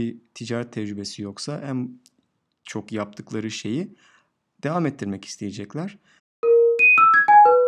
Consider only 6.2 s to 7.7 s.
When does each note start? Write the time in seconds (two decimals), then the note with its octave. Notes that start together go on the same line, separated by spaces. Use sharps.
6.43 A#4
6.79 D#7
6.98 E6
7.14 G#6
7.28 G#5
7.45 B4